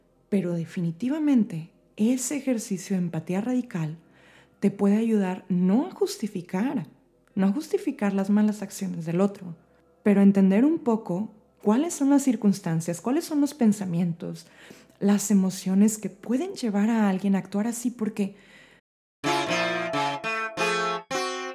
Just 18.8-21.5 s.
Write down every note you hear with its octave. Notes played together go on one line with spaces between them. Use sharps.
C#3 E4 F4
A#2 F3 E4
C#3
A3
F3 A3 G#4
C4 F#4